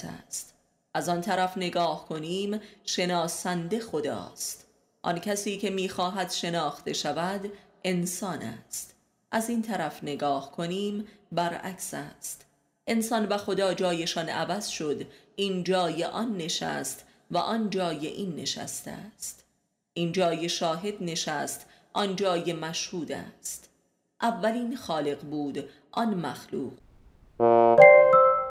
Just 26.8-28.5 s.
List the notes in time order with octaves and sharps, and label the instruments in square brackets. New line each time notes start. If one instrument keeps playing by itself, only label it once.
[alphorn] A#2
[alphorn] C5 [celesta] D5 G5 C7
[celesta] E6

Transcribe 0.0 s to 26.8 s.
است. از آن طرف نگاه کنیم شناسنده خداست. آن کسی که می‌خواهد شناخته شود انسان است. از این طرف نگاه کنیم برعکس است. انسان و خدا جایشان عوض شد. این جای آن نشست و آن جای این نشسته است. این جای شاهد نشست آن جای مشهود است. اولین خالق بود آن مخلوق